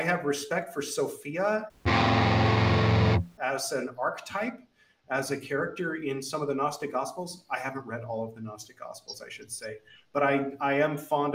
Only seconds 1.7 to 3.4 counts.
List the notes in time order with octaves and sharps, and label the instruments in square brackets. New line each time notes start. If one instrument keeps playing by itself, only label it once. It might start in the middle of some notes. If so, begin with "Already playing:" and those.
[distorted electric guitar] F2 A2